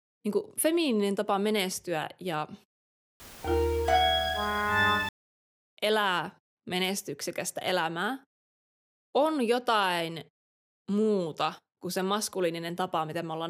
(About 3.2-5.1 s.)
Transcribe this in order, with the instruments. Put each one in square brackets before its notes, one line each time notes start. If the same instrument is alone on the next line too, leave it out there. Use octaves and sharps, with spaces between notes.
[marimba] D#2 F4 [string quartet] A#4
[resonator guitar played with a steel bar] G3 E5 F#5 [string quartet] G#6
[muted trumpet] G#3
[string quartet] G2 A5 A6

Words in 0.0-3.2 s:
niin kuin feminiininen tapa menestyä ja